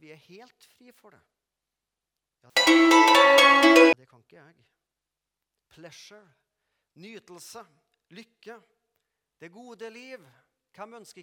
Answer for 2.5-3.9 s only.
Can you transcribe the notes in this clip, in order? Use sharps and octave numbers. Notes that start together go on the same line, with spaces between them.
B5
E4 C#6
A4 B5
B5
C#4 A5
C#4 C#6
E4
B4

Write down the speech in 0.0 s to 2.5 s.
vi er helt fri for det? Ja,